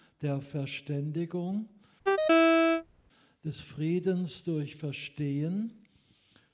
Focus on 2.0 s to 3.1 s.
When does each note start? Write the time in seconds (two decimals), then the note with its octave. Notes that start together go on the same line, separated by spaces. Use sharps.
2.06 G4
2.18 D#5
2.29 E4